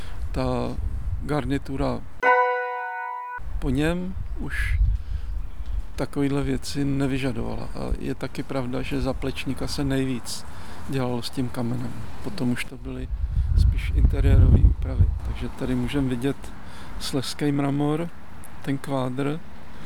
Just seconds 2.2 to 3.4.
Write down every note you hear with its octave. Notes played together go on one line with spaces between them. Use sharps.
B4 F#5 A#5 B5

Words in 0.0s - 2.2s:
ta garnitura